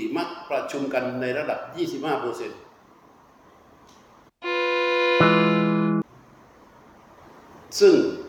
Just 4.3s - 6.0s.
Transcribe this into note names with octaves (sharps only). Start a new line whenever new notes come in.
F4 B4
E3 G#3